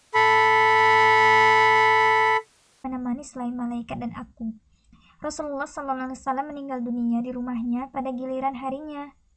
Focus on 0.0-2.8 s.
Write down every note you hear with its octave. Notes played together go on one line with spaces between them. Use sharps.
A4 B5